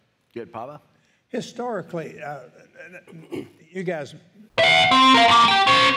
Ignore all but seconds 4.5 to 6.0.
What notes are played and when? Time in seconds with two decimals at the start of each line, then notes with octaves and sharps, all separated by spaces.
4.59 E5 F#5
4.91 C4
5.14 A#4 F5
5.28 E2 A#3
5.48 G4 G5
5.67 C#4 C5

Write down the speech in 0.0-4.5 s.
Good, Papa? Historically, uh, you guys,